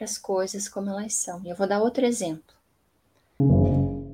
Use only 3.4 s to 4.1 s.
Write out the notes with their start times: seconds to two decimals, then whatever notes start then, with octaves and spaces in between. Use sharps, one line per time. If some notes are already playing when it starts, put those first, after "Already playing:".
Already playing: C#3
3.49 F#1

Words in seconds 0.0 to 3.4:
as coisas como elas são. E eu vou dar outro exemplo.